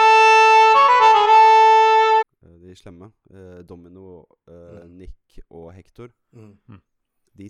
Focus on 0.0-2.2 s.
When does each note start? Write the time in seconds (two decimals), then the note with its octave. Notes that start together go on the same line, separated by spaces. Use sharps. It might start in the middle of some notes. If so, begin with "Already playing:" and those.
Already playing: A4
0.75 C#5
0.88 B4
1.00 A4
1.14 G#4
1.26 A4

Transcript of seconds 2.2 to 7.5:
Eh, de slemme. Eh, Domino, eh, Mm. Nick og Hector. Mm. De